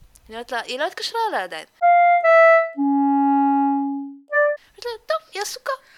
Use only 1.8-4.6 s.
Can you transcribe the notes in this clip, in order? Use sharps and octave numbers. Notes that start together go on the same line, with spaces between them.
F5
E5
C#4
D5